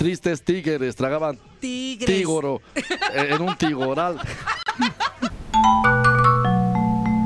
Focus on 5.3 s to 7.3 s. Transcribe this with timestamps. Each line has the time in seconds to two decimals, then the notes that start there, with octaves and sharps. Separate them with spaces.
5.54 A3 A5
5.64 G5 B5
5.84 B2 D6 F#6
6.04 D6 F#6
6.15 B2 D6
6.24 C#6 E6
6.45 F#3
6.75 A3
7.06 A3